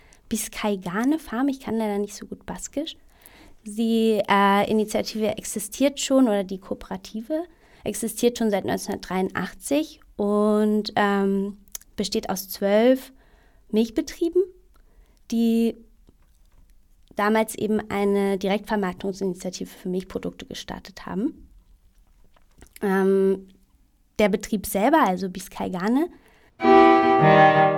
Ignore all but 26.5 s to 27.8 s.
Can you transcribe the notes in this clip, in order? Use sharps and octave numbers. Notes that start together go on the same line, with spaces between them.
B3 E4 G4
D#3 G3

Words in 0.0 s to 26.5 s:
Biskaigane Farm. Ich kann leider nicht so gut Baskisch. Die äh, Initiative existiert schon oder die Kooperative existiert schon seit 1983 und ähm, besteht aus zwölf Milchbetrieben, die damals eben eine Direktvermarktungsinitiative für Milchprodukte gestartet haben. Ähm, der Betrieb selber, also Biskaigane,